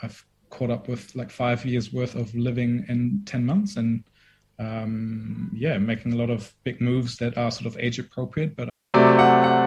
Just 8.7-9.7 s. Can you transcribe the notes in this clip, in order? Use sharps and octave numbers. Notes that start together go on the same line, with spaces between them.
C3 F#3 A3 D5
F#5
F#5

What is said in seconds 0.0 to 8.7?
I've caught up with like five years worth of living in 10 months and um, yeah, making a lot of big moves that are sort of age appropriate, but